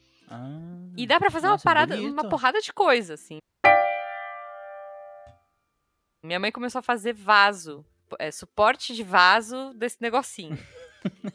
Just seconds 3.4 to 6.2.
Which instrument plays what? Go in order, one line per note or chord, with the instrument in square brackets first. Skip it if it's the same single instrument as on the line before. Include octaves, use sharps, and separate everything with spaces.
[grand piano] D5 F5 G5 B6 D7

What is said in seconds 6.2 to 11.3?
Minha mãe começou a fazer vaso, é, suporte de vaso desse negocinho.